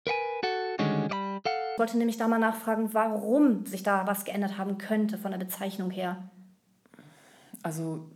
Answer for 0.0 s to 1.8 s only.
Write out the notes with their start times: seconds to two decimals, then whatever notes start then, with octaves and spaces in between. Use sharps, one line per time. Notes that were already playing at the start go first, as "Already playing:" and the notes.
0.07 A#4 B4 F#5 G#5
0.43 F#4 A4 F#5
0.79 D3 D#3 G3 G#3 C#4 F#4
1.09 G3 D5 B5
1.45 A4 F5 F#5